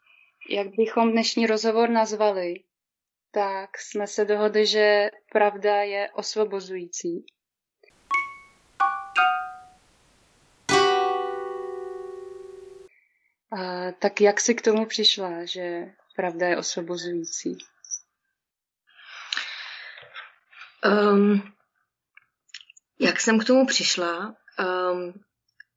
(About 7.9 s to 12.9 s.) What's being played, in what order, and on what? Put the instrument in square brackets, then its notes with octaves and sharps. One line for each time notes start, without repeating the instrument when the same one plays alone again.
[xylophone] C#6 C#7
G5 C#6 D6 F#6
F#5 D#6 F6 G6 D#7 F7
[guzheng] F#4 G4 B4